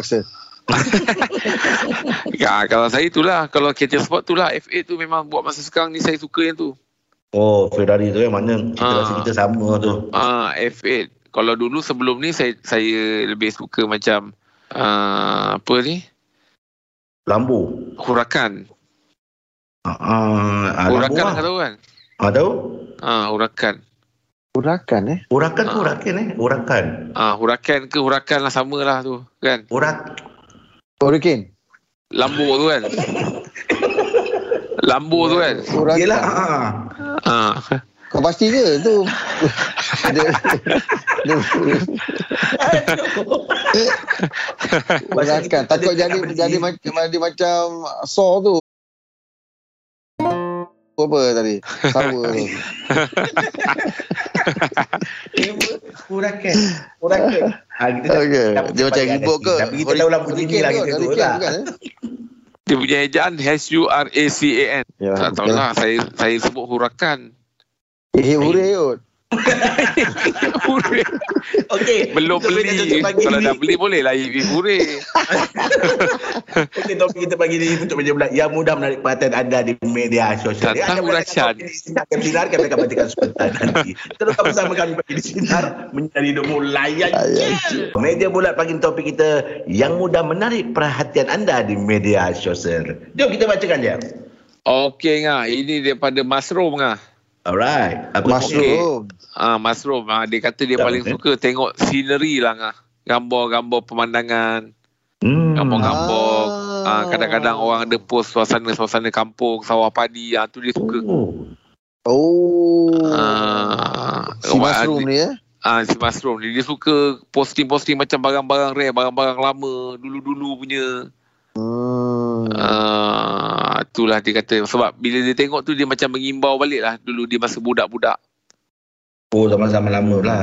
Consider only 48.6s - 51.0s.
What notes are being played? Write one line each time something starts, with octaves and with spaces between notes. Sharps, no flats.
D#4
F4
F3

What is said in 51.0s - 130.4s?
apa tadi? Sawa tu. Hurakan. Hurakan. Ah, kita tak- Okey. Dia macam ribut ke? Tapi kita tahu lah kita tu Hurricane lah. bukan, eh? Dia punya ejaan H-U-R-A-C-A-N. Ya, tak tahu lah. Saya, saya sebut hurakan. Eh, hurih kot. Hurih. Okey. Belum beli. Kalau ni- dah beli boleh lah. Hurih. Okey, topik kita pagi ni untuk meja bulat yang mudah menarik perhatian anda di media sosial. Tak tahu tengok di Sinar Kami Sinar, kami akan bacakan sebentar nanti. Terus bersama kami pagi di Sinar, mencari hidupmu layan. Media bulat pagi ni topik kita yang mudah menarik perhatian anda di media sosial. Jom kita bacakan je. Okey ngah. Ini daripada Masrum ngah. Alright. Apa Mushroom. Ah, Masrum. Ah, dia kata dia Tak, paling eh. suka tengok scenery lah ngah. Gambar-gambar pemandangan. Hmm. Gambar-gambar. Ah. Ah, kadang-kadang orang ada post suasana-suasana kampung, sawah padi. Ah, tu dia suka. Oh. Oh. Ah, si mushroom ni eh. Ah, si Masrum ni dia suka posting-posting macam barang-barang rare, barang-barang lama, dulu-dulu punya. Hmm. Ah, itulah dia kata sebab bila dia tengok tu dia macam mengimbau balik lah dulu dia masa budak-budak. Oh, zaman-zaman lama lah.